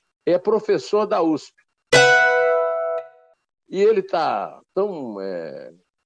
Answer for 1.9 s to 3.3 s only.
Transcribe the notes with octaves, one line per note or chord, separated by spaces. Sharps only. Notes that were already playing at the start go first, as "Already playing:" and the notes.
B4 E5 F#5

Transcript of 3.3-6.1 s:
E ele está tão é,